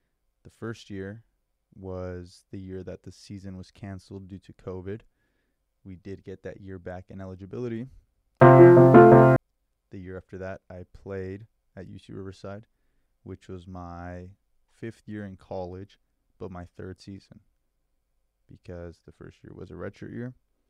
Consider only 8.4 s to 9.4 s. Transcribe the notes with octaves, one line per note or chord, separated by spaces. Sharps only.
C3 F4
F3
C3
A3 F4
C3